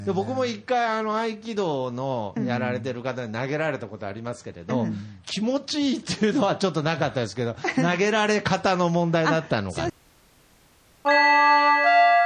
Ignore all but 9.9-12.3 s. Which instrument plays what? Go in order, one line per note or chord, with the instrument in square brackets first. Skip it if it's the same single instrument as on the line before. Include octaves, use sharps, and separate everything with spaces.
[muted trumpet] D4 [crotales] D6 G#6 B6
[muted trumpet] F5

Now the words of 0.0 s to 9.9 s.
で僕も一回あの合気道のやられてる方に投げられたことありますけれど、気持ちいいっていうのはちょっとなかったですけど、 投げられ方の問題だったのかな。